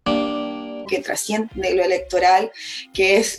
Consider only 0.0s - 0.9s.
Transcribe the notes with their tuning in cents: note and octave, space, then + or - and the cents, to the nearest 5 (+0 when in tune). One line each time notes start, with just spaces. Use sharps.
G3 -10 A#3 +10 D4 +0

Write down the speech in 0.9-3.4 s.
que trasciende lo electoral, que es